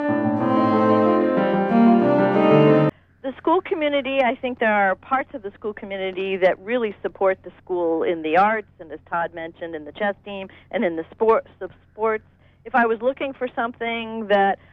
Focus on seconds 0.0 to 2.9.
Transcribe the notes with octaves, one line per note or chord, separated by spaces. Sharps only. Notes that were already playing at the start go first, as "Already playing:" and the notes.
Already playing: D4
A2
A2
A2 C4
D#4
A3
D#4
F4
C4
G3
G3
G3 A#3
F4
C3 D4
G3
A3 D#4
D3
C4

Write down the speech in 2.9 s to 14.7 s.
the school community, I think there are parts of the school community that really support the school in the arts, and as Todd mentioned, in the chess team and in the sports. The sports. If I was looking for something that